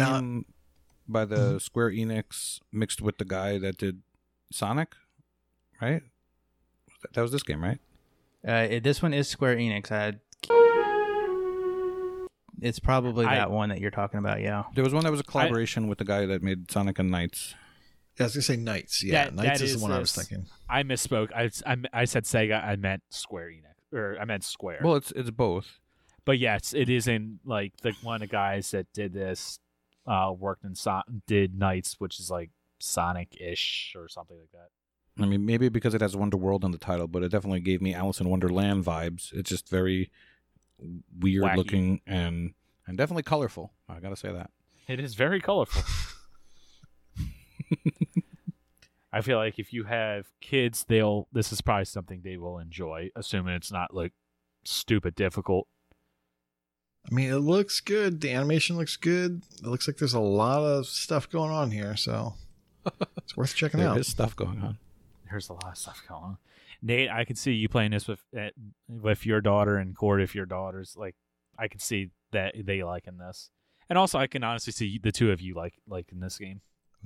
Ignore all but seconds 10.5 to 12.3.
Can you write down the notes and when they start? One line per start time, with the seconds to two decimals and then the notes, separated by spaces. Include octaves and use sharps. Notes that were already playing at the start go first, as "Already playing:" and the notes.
Already playing: A#4
10.79 G#4
11.22 F#4